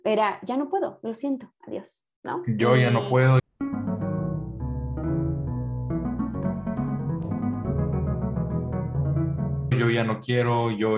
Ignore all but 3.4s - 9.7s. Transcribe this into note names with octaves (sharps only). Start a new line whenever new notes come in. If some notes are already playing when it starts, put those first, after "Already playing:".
C#4
G#1 G#2 G#3 B3
F#3 A3
D#3 F#3
B1 A2
C#2 B2
D#3
E1 D#2 C#3 E3
B1 B2
B1 B2 E3
G#3 B3
A3 C#4
F#1 F#2 C#3
F#3 A3
F#3 A3
F#1 F#2 C#3 G#3 B3
G#3 B3
D#3
E3
A1 G#2
G#3 B3
G#3 B3
G#3 B3
E1 D#2 C#3 F#3 A3
E3 G#3
D#3 F#3
C#2 B2 E3 G#3
F#3 A3
E3 G#3
E1 E2 B2 E3 G#3
D#3 F#3
F#1 E2 C#3 E3
D#3
E3
E1 D#2 C#3 F#3 A3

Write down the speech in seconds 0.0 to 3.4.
era, ya no puedo, lo siento, adiós, ¿no? Yo ya no puedo,